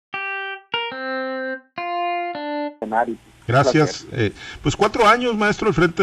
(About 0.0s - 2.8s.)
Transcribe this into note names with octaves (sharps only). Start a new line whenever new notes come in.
G4
A#4
C4
F4
D4